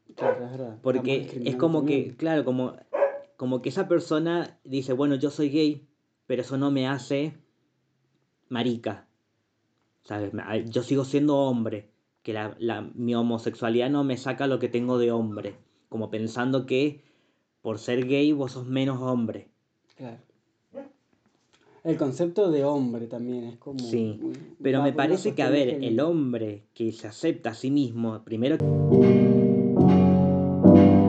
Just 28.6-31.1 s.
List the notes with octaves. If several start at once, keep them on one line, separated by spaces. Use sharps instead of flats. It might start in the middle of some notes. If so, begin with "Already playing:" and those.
Already playing: G2 D3 A#3
B2 G3 A#3
F#2 C#3 F#3
G2 E3 B3